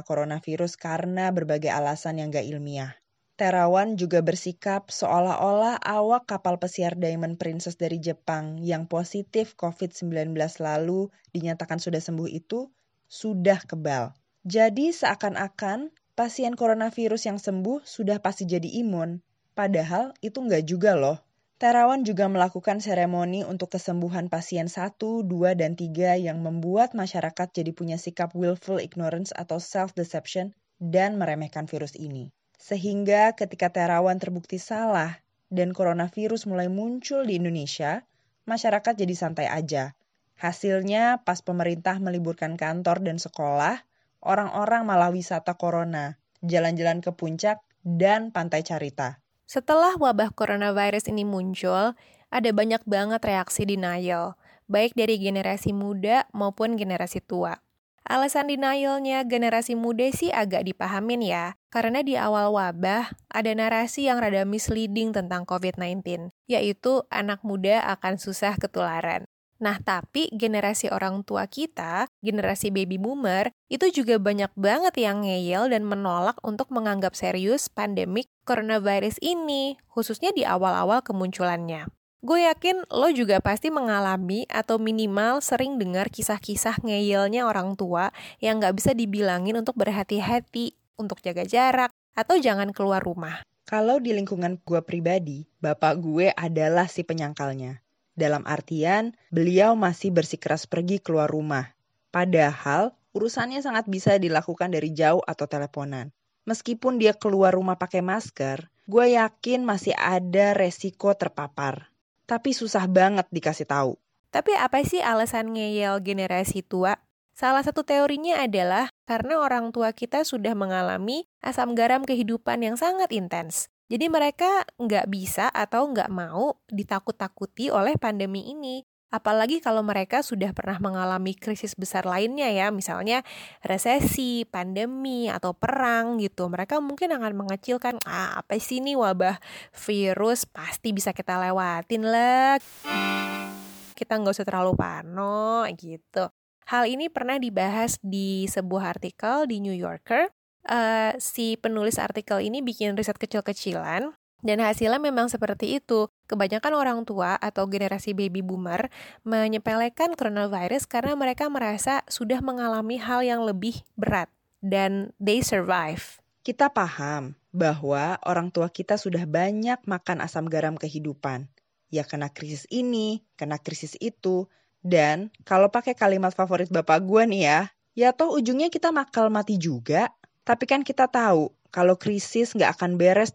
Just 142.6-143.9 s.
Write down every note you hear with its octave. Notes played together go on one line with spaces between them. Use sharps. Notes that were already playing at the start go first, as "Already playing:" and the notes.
G3 D4 F4 A4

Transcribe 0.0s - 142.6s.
coronavirus karena berbagai alasan yang gak ilmiah. Terawan juga bersikap seolah-olah awak kapal pesiar Diamond Princess dari Jepang yang positif COVID-19 lalu dinyatakan sudah sembuh itu sudah kebal. Jadi seakan-akan pasien coronavirus yang sembuh sudah pasti jadi imun. Padahal itu nggak juga loh. Terawan juga melakukan seremoni untuk kesembuhan pasien 1, 2, dan 3 yang membuat masyarakat jadi punya sikap willful ignorance atau self-deception dan meremehkan virus ini. Sehingga ketika Terawan terbukti salah dan coronavirus mulai muncul di Indonesia, masyarakat jadi santai aja. Hasilnya pas pemerintah meliburkan kantor dan sekolah, orang-orang malah wisata corona, jalan-jalan ke puncak, dan pantai Carita. Setelah wabah coronavirus ini muncul, ada banyak banget reaksi denial, baik dari generasi muda maupun generasi tua. Alasan denialnya generasi muda sih agak dipahamin ya, karena di awal wabah ada narasi yang rada misleading tentang COVID-19, yaitu anak muda akan susah ketularan. Nah, tapi generasi orang tua kita, generasi baby boomer, itu juga banyak banget yang ngeyel dan menolak untuk menganggap serius pandemik coronavirus ini, khususnya di awal-awal kemunculannya. Gue yakin lo juga pasti mengalami atau minimal sering dengar kisah-kisah ngeyelnya orang tua yang gak bisa dibilangin untuk berhati-hati, untuk jaga jarak, atau jangan keluar rumah. Kalau di lingkungan gue pribadi, bapak gue adalah si penyangkalnya. Dalam artian, beliau masih bersikeras pergi keluar rumah. Padahal, urusannya sangat bisa dilakukan dari jauh atau teleponan. Meskipun dia keluar rumah pakai masker, gue yakin masih ada resiko terpapar tapi susah banget dikasih tahu. Tapi apa sih alasan ngeyel generasi tua? Salah satu teorinya adalah karena orang tua kita sudah mengalami asam garam kehidupan yang sangat intens. Jadi mereka nggak bisa atau nggak mau ditakut-takuti oleh pandemi ini. Apalagi kalau mereka sudah pernah mengalami krisis besar lainnya ya, misalnya resesi, pandemi, atau perang gitu. Mereka mungkin akan mengecilkan, ah apa sih ini wabah virus, pasti bisa kita lewatin lah,